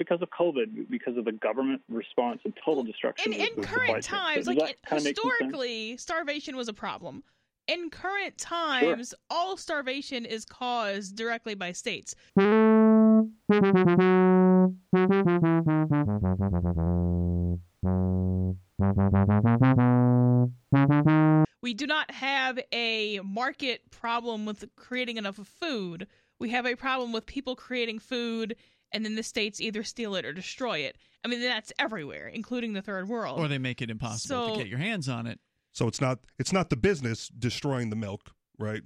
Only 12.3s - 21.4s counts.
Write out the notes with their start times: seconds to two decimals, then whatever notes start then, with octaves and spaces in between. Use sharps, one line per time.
12.37 G3
12.45 G#3
12.52 A3
13.49 G#3
13.61 G3
13.73 F#3
13.85 F3
13.97 F#3
14.93 F#3
15.09 G3
15.25 F3
15.42 E3
15.66 D#3
15.90 D3
16.06 G#2
16.22 F#2
16.39 G2
16.51 F2
16.62 F2
16.75 E2
16.86 F2
17.83 F#2
18.79 G2
18.96 G2
19.12 G2
19.27 G#2
19.43 A#2
19.61 C3
19.76 B2
20.72 C#3
20.88 D3
21.05 D#3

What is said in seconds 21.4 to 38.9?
We do not have a market problem with creating enough of food. We have a problem with people creating food and then the states either steal it or destroy it. I mean, that's everywhere, including the third world. Or they make it impossible So- to get your hands on it. So it's not it's not the business destroying the milk, right?